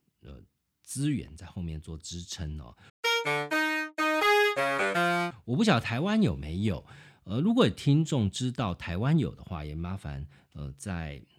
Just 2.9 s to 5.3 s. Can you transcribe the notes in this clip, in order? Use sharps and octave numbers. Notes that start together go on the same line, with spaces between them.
A#4
D3
D#4
D#4
G#4
C#3
G2
F3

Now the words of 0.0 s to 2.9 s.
呃资源在后面做支撑哦。